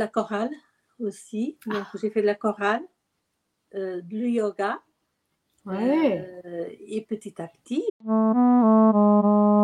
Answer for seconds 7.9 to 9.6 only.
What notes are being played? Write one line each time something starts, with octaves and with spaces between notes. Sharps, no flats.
A3
B3
A3
G#3
G#3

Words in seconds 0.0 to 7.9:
la chorale aussi. Donc, j'ai fait de la chorale, du yoga Ouais. Euh, et petit à petit,